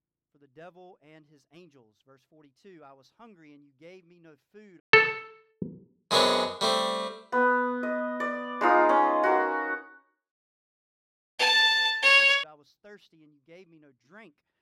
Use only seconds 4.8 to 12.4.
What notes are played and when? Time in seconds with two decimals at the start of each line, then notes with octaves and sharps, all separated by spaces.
4.93 A4
6.11 F#2 G#3 B3 C4 D4 C#5
6.61 G3 A3 C4
7.32 B3
7.83 D#5
8.20 D5
8.61 G#3 D#4 F4 D#6
8.89 C#4
9.23 F#4 A#4
11.39 A5
12.02 C#5